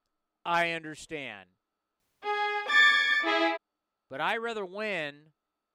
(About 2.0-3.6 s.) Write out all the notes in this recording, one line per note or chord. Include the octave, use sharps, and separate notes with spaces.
G#4
D6 G#6 A6 C#7
E4 G#4